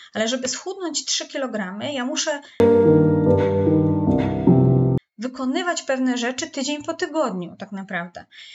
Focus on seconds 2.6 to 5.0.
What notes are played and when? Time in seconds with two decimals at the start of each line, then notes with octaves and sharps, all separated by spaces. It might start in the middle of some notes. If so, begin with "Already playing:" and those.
Already playing: G2 A#3
2.85 D#3
3.26 G2
3.66 D#3
4.07 C2
4.47 C3 F3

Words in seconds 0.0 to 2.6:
Ale żeby schudnąć 3 kg, ja muszę